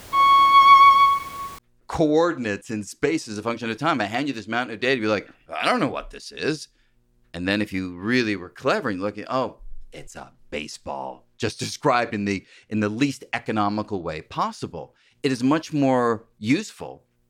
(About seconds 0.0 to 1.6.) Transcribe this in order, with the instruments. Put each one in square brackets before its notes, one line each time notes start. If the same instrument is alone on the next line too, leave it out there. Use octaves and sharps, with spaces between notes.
[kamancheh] C#6